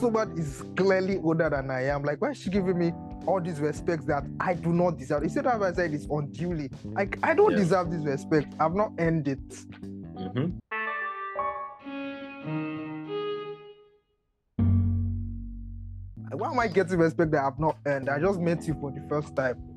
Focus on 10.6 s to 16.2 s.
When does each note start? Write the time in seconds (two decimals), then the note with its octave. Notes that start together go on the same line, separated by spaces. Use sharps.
10.71 A3
10.87 D5
11.01 G4
11.35 D5 G#5 C#6
11.83 C#4
12.43 D#3
13.07 G#4
14.59 F#1 F#2 A#3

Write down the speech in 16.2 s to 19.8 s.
Why am I getting respect that I've not earned? I just met you for the first time.